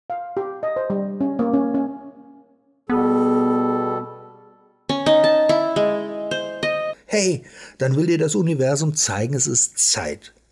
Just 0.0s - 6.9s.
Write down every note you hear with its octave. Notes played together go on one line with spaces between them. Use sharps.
F5
G4
D#5
C5
G3
C#4
A#3
C#4
C#4
B2 G3 B3 G#4 A4
C#4
D#4
A5
E4
G#3
C5
D#5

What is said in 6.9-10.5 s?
Hey, dann will dir das Universum zeigen, es ist Zeit